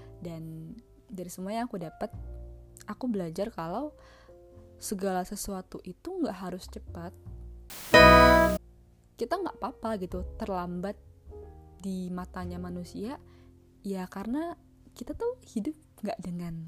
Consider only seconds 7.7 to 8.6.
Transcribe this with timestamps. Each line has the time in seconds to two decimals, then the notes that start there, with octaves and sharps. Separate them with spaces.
7.94 B1 B3 E4 D#5